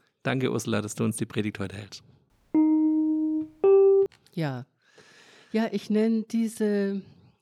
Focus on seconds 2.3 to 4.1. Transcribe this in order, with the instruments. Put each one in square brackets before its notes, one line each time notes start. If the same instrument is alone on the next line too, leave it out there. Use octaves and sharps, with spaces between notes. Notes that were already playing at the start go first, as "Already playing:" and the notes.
[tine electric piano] D#4
G4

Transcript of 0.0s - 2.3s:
Danke, Ursula, dass du uns die Predigt heute hältst.